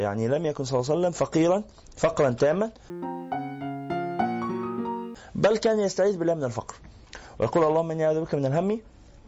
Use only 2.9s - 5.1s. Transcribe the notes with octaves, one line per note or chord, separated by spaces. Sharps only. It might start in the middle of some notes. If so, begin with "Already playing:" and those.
Already playing: F3
C4 A#5
C#3 F#5
C#3 F5
F3 F5
A#2 F#5
C#6
F#3
D#6
A#3
A#5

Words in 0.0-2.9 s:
يعني لم يكن صلى الله عليه وسلم فقيرا فقرا تاما